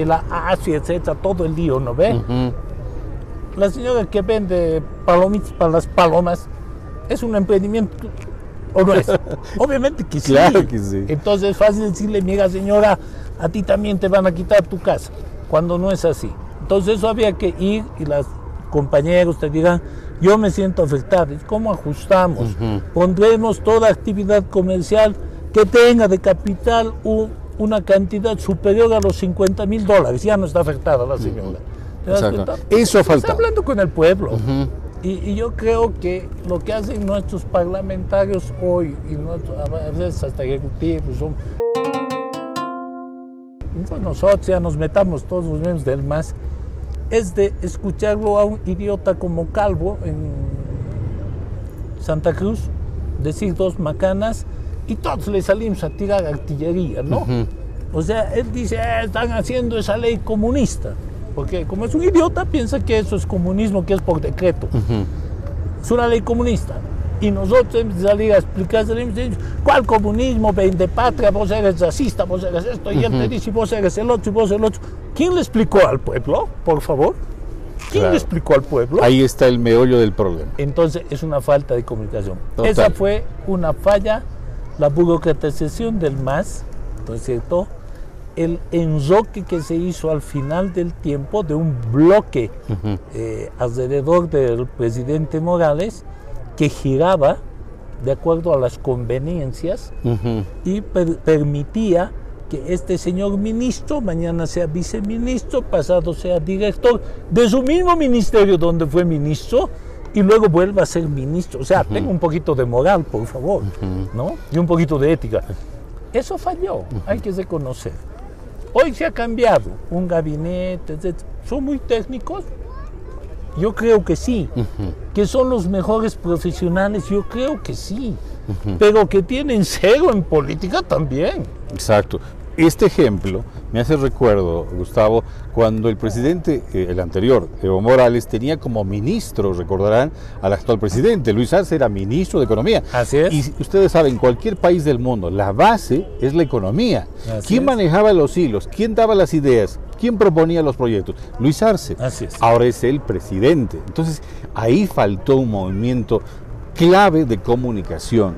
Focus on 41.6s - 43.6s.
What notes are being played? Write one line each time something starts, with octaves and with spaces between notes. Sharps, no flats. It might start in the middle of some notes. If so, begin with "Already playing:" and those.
Already playing: A#3
C4
C#4
C4
C4
E4
F4